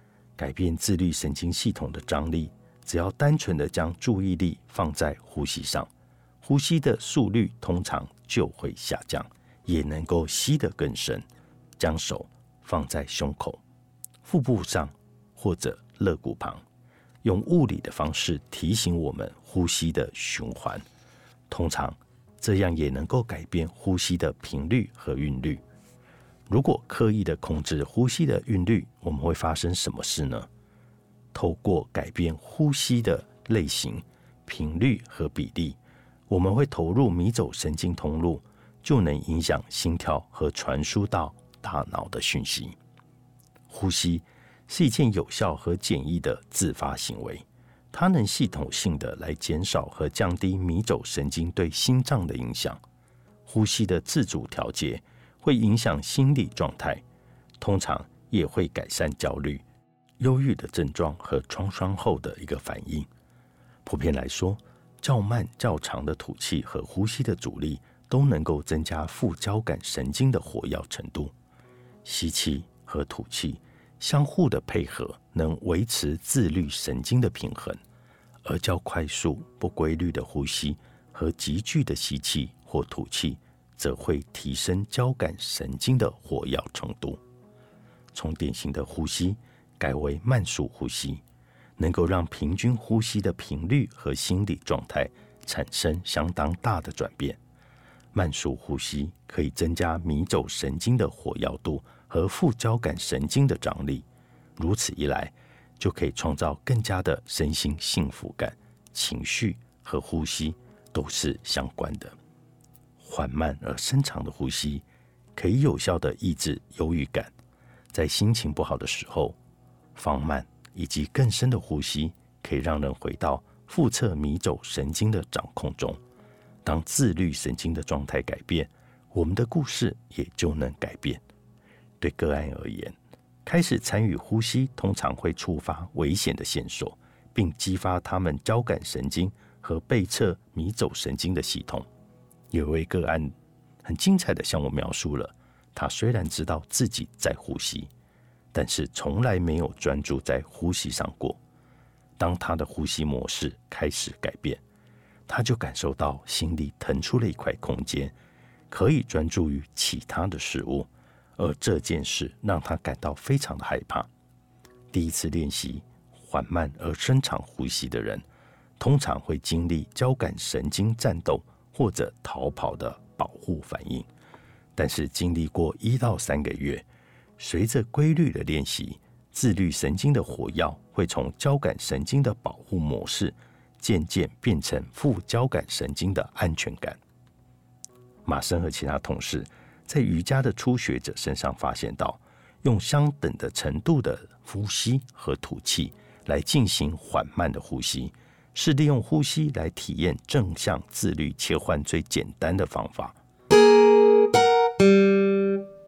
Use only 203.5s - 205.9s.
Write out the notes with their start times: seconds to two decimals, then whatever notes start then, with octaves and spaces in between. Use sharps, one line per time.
203.51 A#3 G#4 A#4
204.34 A#4 F#5 A#5
204.80 G3